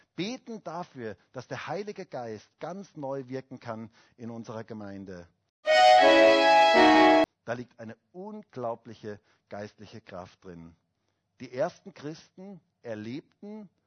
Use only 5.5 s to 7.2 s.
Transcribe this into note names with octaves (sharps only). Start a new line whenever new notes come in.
D#5 F#5
C#4 E4 G#4 E5 G#5
A#3 D#4 F#4